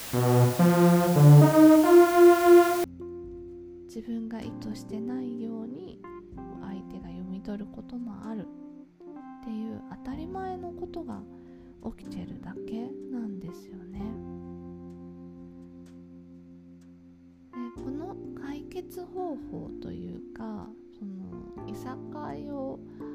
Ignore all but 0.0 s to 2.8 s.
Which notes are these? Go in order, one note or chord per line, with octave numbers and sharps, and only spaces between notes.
B2
F3
D3
D#4
F4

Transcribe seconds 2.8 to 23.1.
自分が意図してないように相手が読み取ることもあるっていう当たり前のことが起きてるだけなんですよね。でこの解決方法というかそのいさかいを